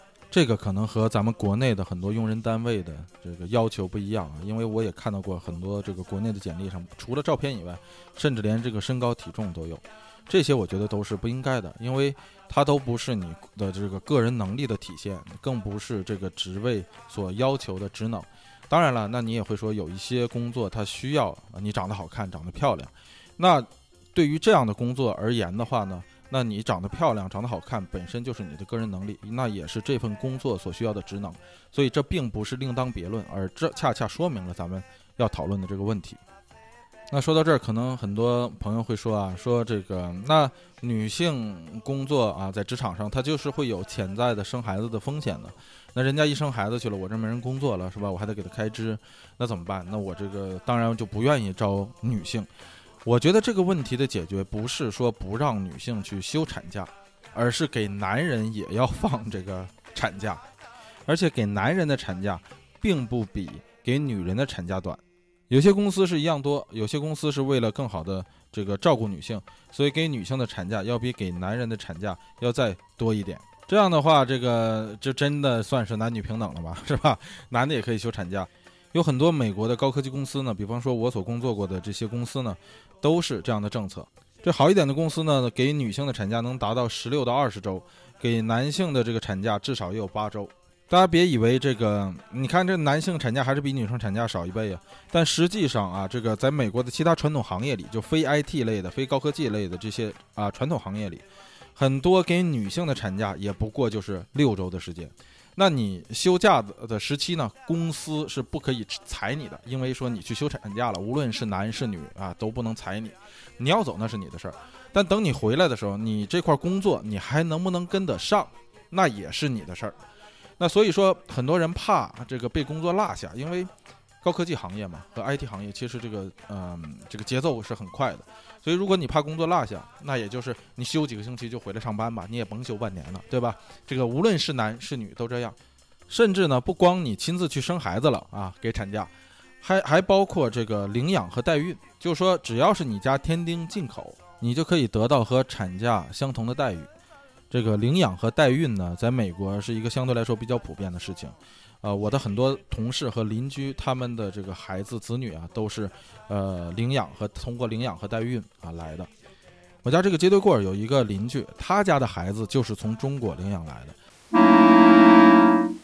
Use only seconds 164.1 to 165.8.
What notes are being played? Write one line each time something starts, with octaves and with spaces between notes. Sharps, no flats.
F#3 A3 A#3 C#4 D#4 E4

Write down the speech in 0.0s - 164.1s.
这个可能和咱们国内的很多用人单位的这个要求不一样啊。因为我也看到过很多这个国内的简历上，除了照片以外，甚至连这个身高体重都有。这些我觉得都是不应该的，因为它都不是你的这个个人能力的体现，更不是这个职位所要求的职能。当然了，那你也会说有一些工作它需要你长得好看、长得漂亮。那对于这样的工作而言的话呢？那你长得漂亮、长得好看，本身就是你的个人能力，那也是这份工作所需要的职能，所以这并不是另当别论，而这恰恰说明了咱们要讨论的这个问题。那说到这儿，可能很多朋友会说啊，说这个那女性工作啊，在职场上她就是会有潜在的生孩子的风险的。那人家一生孩子去了，我这没人工作了，是吧？我还得给她开支，那怎么办？那我这个当然就不愿意招女性。我觉得这个问题的解决不是说不让女性去休产假，而是给男人也要放这个产假，而且给男人的产假并不比给女人的产假短。有些公司是一样多，有些公司是为了更好的这个照顾女性，所以给女性的产假要比给男人的产假要再多一点。这样的话，这个就真的算是男女平等了吧，是吧？男的也可以休产假。有很多美国的高科技公司呢，比方说我所工作过的这些公司呢，都是这样的政策。这好一点的公司呢，给女性的产假能达到十六到二十周，给男性的这个产假至少也有八周。大家别以为这个，你看这男性产假还是比女生产假少一倍啊。但实际上啊，这个在美国的其他传统行业里，就非 IT 类的、非高科技类的这些啊传统行业里，很多给女性的产假也不过就是六周的时间。那你休假的的时期呢？公司是不可以裁你的，因为说你去休产假了，无论是男是女啊，都不能裁你。你要走那是你的事儿，但等你回来的时候，你这块工作你还能不能跟得上，那也是你的事儿。那所以说，很多人怕这个被工作落下，因为。高科技行业嘛，和 IT 行业其实这个，嗯，这个节奏是很快的，所以如果你怕工作落下，那也就是你休几个星期就回来上班吧，你也甭休半年了，对吧？这个无论是男是女都这样，甚至呢，不光你亲自去生孩子了啊，给产假，还还包括这个领养和代孕，就是说只要是你家添丁进口，你就可以得到和产假相同的待遇。这个领养和代孕呢，在美国是一个相对来说比较普遍的事情。呃，我的很多同事和邻居，他们的这个孩子子女啊，都是，呃，领养和通过领养和代孕啊来的。我家这个街对过有一个邻居，他家的孩子就是从中国领养来的，